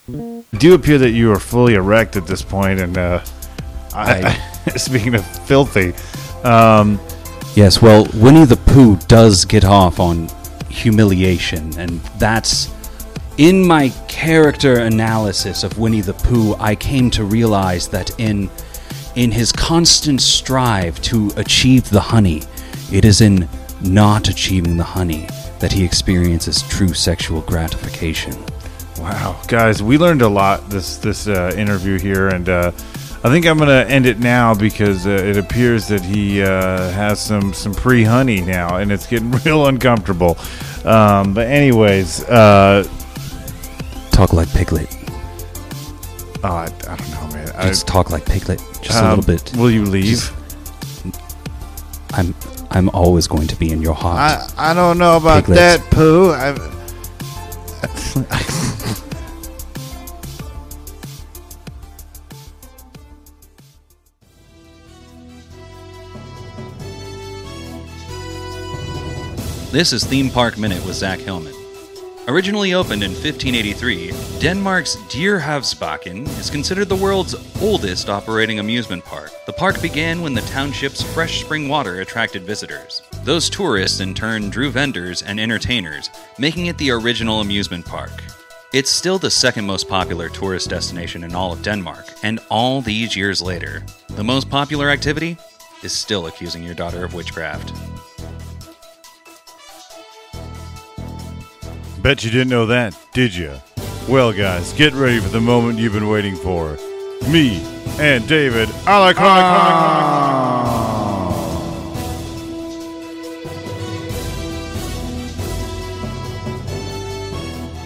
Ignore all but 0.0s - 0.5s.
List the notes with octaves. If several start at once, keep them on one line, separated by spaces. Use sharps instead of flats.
B2
D3
A#3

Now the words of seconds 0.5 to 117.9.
do appear that you are fully erect at this point, and uh, I, speaking of filthy, um, Yes, well, Winnie the Pooh does get off on humiliation, and that's in my character analysis of Winnie the Pooh. I came to realize that in in his constant strive to achieve the honey, it is in not achieving the honey that he experiences true sexual gratification. Wow, guys, we learned a lot this this uh, interview here, and uh, I think I'm gonna end it now because uh, it appears that he uh, has some some pre honey now, and it's getting real uncomfortable. Um, but anyways, uh, Talk like Piglet. oh, I, I don't know, man. I, Just talk like Piglet. Just a um, little bit. Will you leave? I'm I'm always going to be in your heart. I I don't know about Piglet. that, Pooh. I, This is Theme Park Minute with Zach Hillman. Originally opened in 1583, Denmark's Dyrehavsbakken is considered the world's oldest operating amusement park. The park began when the township's fresh spring water attracted visitors. Those tourists in turn drew vendors and entertainers, making it the original amusement park. It's still the second most popular tourist destination in all of Denmark, and all these years later, the most popular activity is still accusing your daughter of witchcraft. Bet you didn't know that, did you? Well, guys, get ready for the moment you've been waiting for. Me and David a la carte.